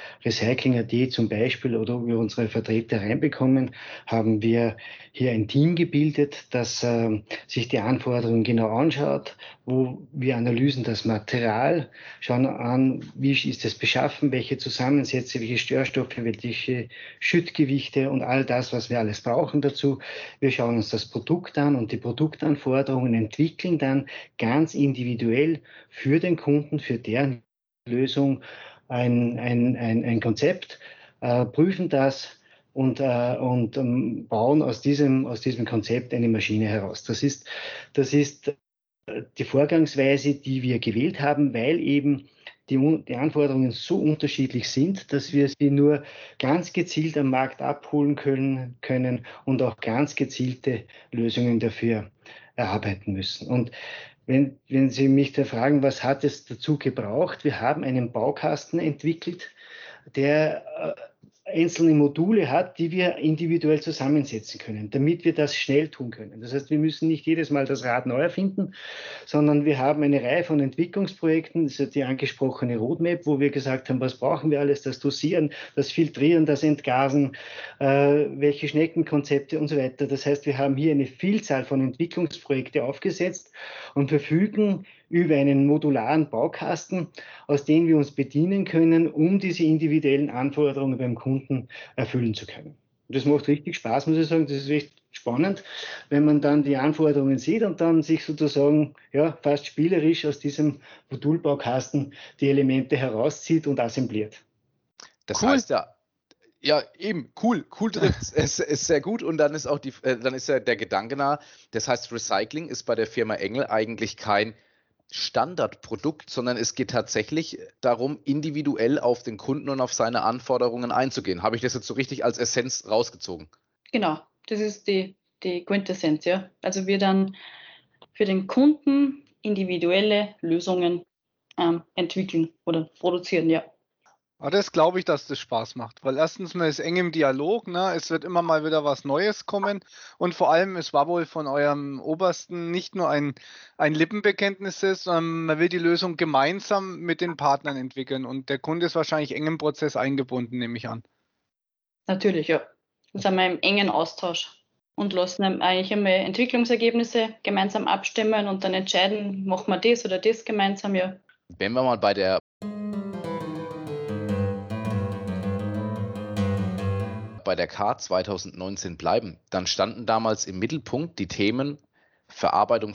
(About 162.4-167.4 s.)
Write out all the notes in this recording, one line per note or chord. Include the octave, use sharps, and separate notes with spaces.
G#3
G3
F3
E3
D#3
E3
D#3
D3
G#2
G2
A2
F#2
G2
G2
F#2
G2
G#2
A2
G2
G#2
G2
F#2
G2
A2